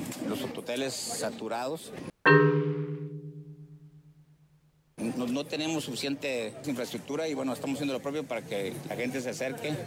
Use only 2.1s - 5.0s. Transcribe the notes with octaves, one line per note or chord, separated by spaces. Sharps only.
D3 D#3 D4 G4 G#4